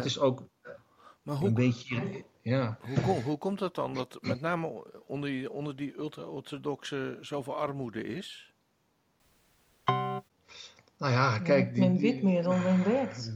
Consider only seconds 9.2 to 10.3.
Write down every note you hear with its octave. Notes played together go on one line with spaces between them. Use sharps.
C3 G3 F#5 C6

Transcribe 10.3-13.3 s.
Nou ja, kijk. Die, men meer dan men werkt.